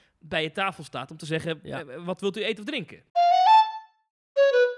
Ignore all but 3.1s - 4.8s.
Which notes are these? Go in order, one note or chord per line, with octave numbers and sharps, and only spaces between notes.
F5
F#5
A5
C#5
B4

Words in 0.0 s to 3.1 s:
bij je tafel staat om te zeggen, Ja. eh, wat wilt u eten of drinken?